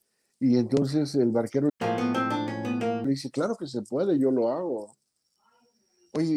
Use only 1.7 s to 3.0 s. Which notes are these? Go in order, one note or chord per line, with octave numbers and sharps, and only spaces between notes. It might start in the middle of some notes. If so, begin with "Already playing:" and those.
A2 F3 G#3 A#3
B3
C4
D4
C#4
B3
A#3